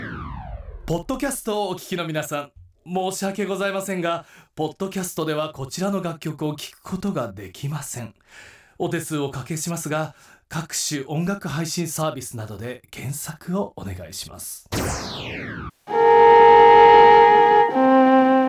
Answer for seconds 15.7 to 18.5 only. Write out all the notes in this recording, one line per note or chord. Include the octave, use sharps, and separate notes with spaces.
G#4 A#4
C4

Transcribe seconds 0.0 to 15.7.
ポッドキャストをお聞きの皆さん申し訳ございませんがポッドキャストではこちらの楽曲を聴くことができませんお手数をおかけしますが各種音楽配信サービスなどで検索をお願いします